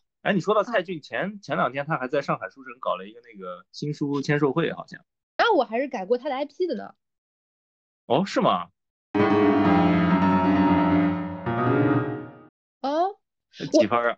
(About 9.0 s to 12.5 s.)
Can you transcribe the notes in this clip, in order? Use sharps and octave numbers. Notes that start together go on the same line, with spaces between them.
G#2
A2
G#2
G2
G2
F2
F#2
F#2
F#2
G2
F#2
F2
F#2
G2
A#2
B2
C#3
D3
D#3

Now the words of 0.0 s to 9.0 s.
哎，你说到蔡骏，前前两天他还在上海书城搞了一个那个新书签售会，好像。那我还是改过他的 IP 的呢。哦，是吗？